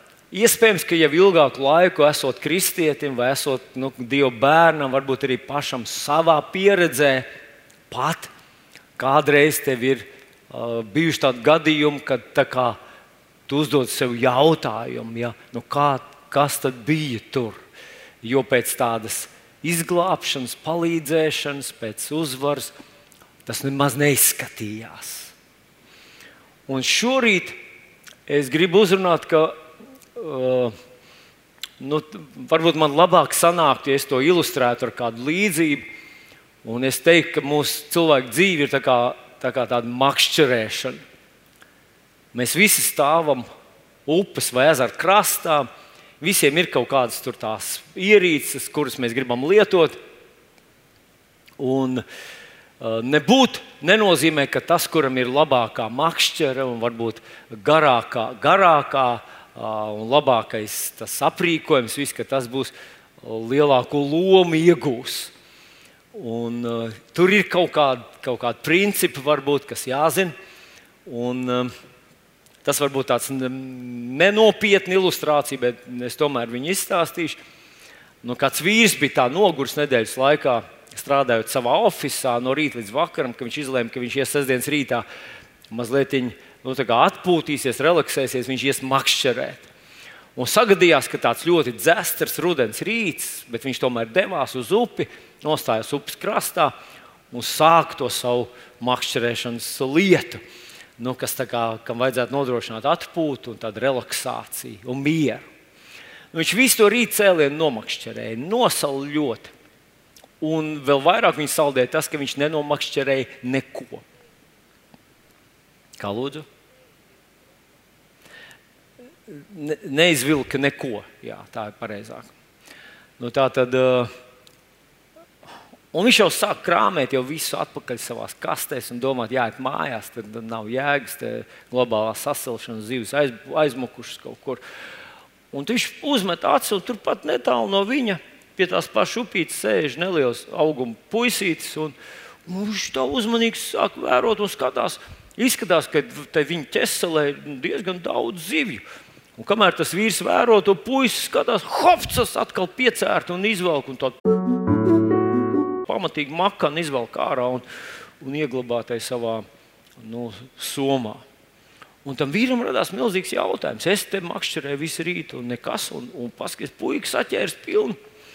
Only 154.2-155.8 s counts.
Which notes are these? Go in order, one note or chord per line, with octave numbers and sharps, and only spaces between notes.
F#3 A4
B3
A2 D4
F#4
E4
F#4
B3
D4 F#4